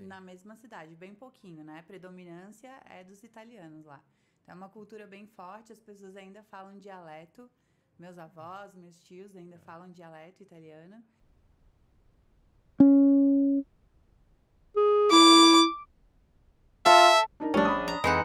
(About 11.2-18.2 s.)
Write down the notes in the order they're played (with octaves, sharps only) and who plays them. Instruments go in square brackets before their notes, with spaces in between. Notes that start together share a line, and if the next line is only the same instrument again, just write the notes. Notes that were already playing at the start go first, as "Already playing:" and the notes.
[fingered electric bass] C#4
[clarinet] G#4
[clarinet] E4 [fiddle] D6
[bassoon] F4 [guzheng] A4 [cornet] E5
[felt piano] D4 D#4 A#4
[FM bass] A#1 [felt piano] A2 G3 [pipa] C#4 D4
[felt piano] B5 D#6
[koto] A#5
[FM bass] F2 [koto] E3 D#4 F#5 [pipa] G#3